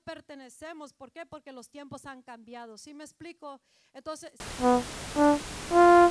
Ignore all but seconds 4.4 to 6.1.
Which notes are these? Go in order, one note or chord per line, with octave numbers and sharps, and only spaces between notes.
B3
D4
F4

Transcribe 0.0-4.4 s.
pertenecemos. ¿Por qué? Porque los tiempos han cambiado. ¿Sí me explico? Entonces,